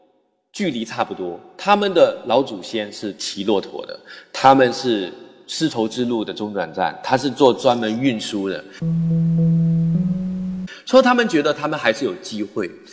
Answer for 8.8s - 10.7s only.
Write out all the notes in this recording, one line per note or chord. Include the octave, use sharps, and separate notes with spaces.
E3
E3
E3
F#3